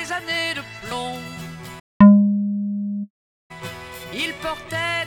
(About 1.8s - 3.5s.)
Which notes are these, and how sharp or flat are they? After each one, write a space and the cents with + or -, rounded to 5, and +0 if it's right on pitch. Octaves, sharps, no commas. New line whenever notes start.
G#3 -35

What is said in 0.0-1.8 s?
les années de plomb.